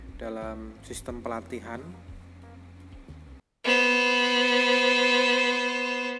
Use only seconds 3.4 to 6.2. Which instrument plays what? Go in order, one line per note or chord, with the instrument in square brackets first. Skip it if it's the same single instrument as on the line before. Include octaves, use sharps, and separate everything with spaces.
[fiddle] B3 C5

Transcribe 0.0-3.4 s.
dalam sistem pelatihan.